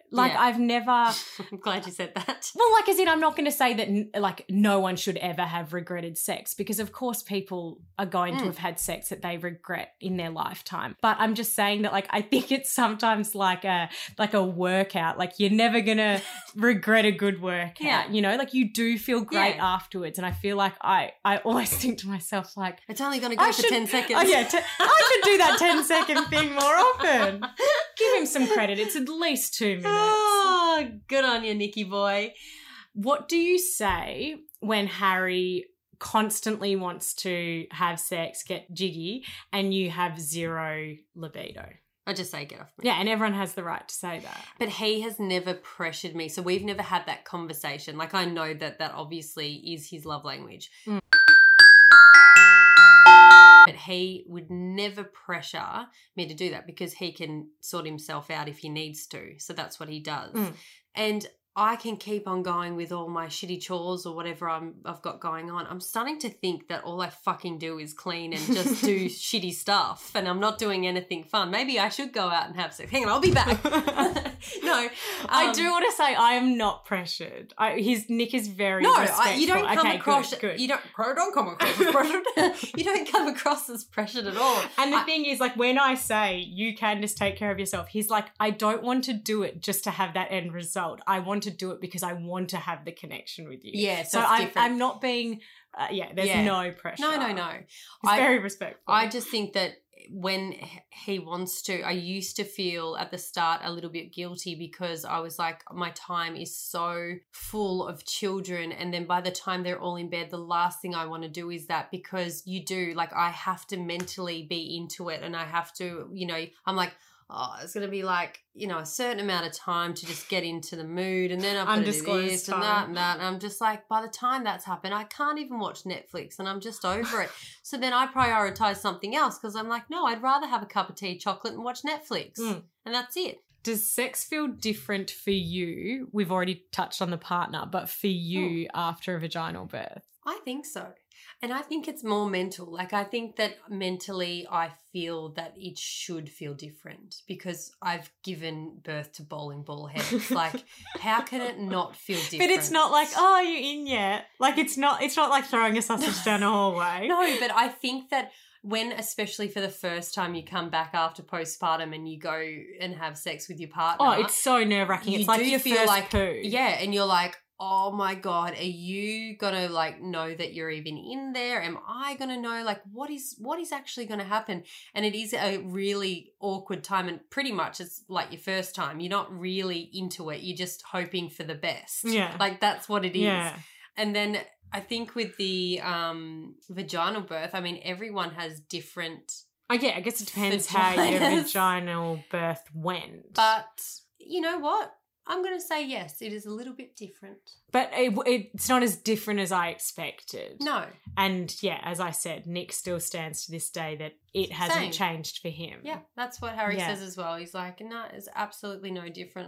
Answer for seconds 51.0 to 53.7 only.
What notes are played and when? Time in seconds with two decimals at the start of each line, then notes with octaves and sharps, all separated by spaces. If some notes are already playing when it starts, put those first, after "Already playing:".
51.13 G6
51.28 G6
51.59 G#6
51.92 F6
52.14 B6
52.36 E7
52.77 F6
53.06 A5
53.31 F6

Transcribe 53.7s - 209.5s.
but he would never pressure me to do that because he can sort himself out if he needs to. So that's what he does. Mm. And I can keep on going with all my shitty chores or whatever I'm I've got going on. I'm starting to think that all I fucking do is clean and just do shitty stuff and I'm not doing anything fun. Maybe I should go out and have sex. Hang on, I'll be back. no, I um, do want to say I am not pressured. I, his Nick is very No. I, you don't come Okay, across. Good, good. You don't. Don't come across as pressured. you don't come across as pressured at all. And the I- thing is, like, when I say you can just take care of yourself, he's like, I don't want to do it just to have that end result. I want to do it because I want to have the connection with you. Yeah, so So I'm. I'm not being, uh, yeah, there's Yeah. no pressure. no, no, no. It's I- very respectful. I just think that when he wants to, I used to feel at the start a little bit guilty because I was like, my time is so full of children. And then by the time they're all in bed, the last thing I want to do is that because you do, like, I have to mentally be into it and I have to, you know, I'm like, oh, it's going to be like, you know, a certain amount of time to just get into the mood. And then I've got to do this and time. that and that. And I'm just like, by the time that's happened, I can't even watch Netflix and I'm just over it. So then I prioritize something else because I'm like, no, I'd rather have a cup of tea, chocolate, and watch Netflix. Mm. And that's it. Does sex feel different for you? We've already touched on the partner, but for you after a vaginal birth? I think so. And I think it's more mental. Like, I think that mentally, I feel that it should feel different because I've given birth to bowling ball heads. like, how can it not feel different? But it's not like, oh, are you in yet? Like it's not. It's not like throwing a sausage down a hallway. No, but I think that when, especially for the first time you come back after postpartum and you go and have sex with your partner. Oh, it's so nerve wracking. It's like do your feel first like poo. yeah and you're like oh my god are you gonna like know that you're even in there? Am i gonna know? Like what is what is actually gonna happen? And it is a really awkward time and pretty much it's like your first time. You're not really into it. You're just hoping for the best. Yeah. like that's what it is. Yeah. and then i think with the um vaginal birth i mean everyone has different I yeah, I guess it depends how your vaginal birth went. but you know what i'm gonna say yes it is a little bit different but it, it's not as different as I expected. no And yeah, as I said, Nick still stands to this day that it hasn't Same. changed for him. Yeah, that's what Harry Yeah. says as well. He's like, no, it's absolutely no different.